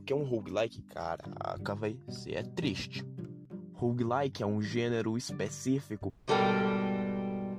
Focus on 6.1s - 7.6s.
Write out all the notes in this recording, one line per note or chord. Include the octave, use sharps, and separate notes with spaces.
G#2 B2 G3 A4 A#4 G5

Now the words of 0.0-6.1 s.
o que é um roguelike, caraca, vai ser é triste. Roguelike é um gênero específico